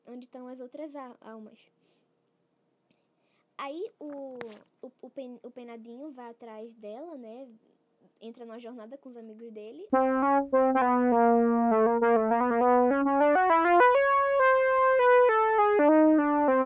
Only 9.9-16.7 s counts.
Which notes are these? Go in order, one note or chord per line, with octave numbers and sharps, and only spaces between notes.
C4
C#4
C4
C4
B3
A#3
A3
A#3
A#3
A3
A#3
B3
A#3
B3
C#4
C#4
D4
F#4
E4
F4
B4
C#5
C5
B4
A4
G#4
D4
D#4
D4
C4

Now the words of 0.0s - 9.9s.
onde estão as outras almas. Aí o, o, o, pen, o penadinho vai atrás dela, né? entra numa jornada com os amigos dele,